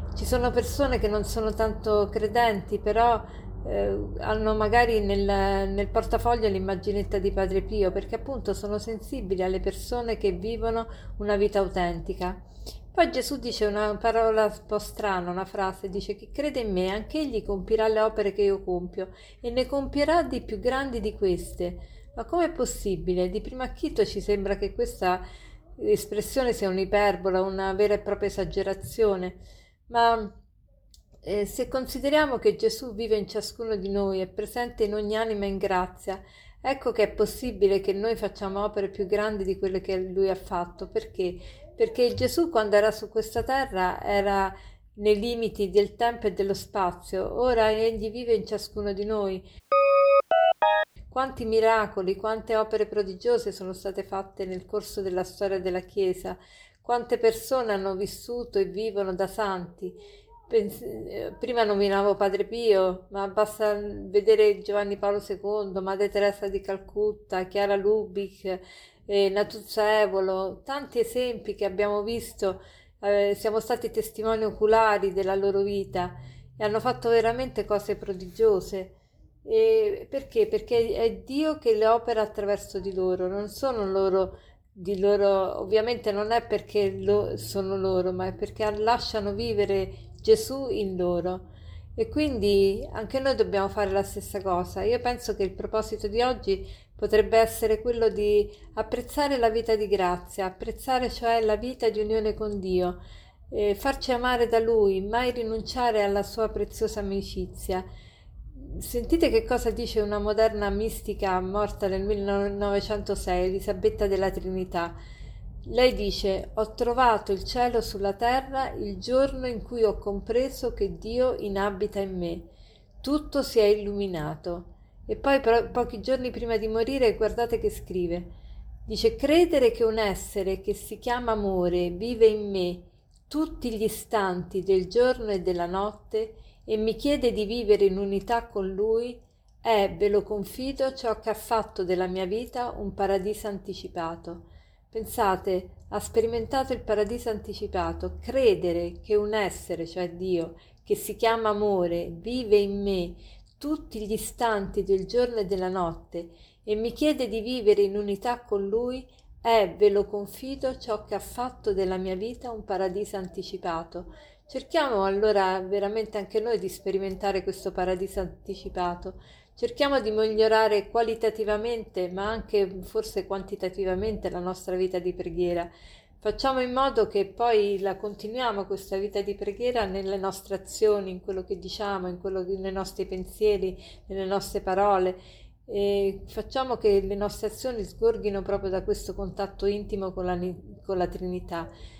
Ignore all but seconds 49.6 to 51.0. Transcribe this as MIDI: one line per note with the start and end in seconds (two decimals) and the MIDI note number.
49.72 50.20 73
49.72 50.20 87
50.31 50.51 76
50.31 50.51 78
50.62 50.83 75
50.62 50.83 80
50.62 50.83 82